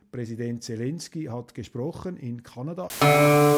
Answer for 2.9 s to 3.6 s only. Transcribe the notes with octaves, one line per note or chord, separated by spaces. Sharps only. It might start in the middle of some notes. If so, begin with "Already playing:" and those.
D3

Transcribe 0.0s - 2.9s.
Präsident Zelensky hat gesprochen in Kanada.